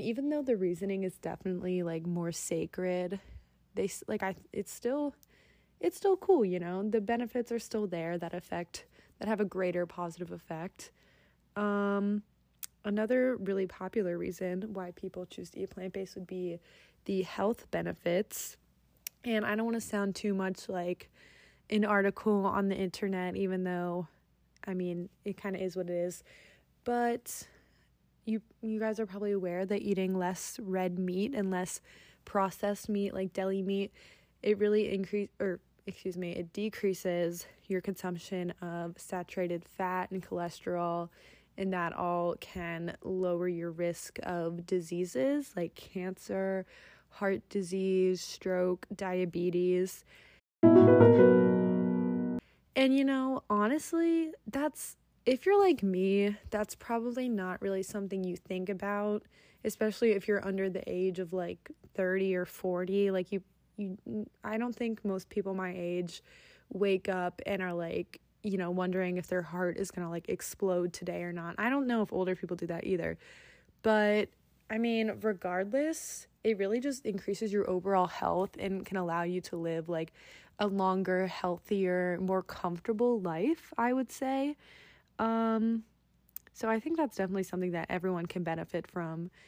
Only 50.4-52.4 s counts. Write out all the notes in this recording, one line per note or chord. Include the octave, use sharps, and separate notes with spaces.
B2 E4
F#4
B2
B4
B2 A#4
F#3 B4